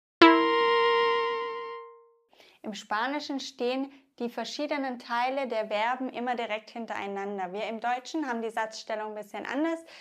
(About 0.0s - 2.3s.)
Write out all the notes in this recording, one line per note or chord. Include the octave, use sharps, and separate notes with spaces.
E4 A#4 C6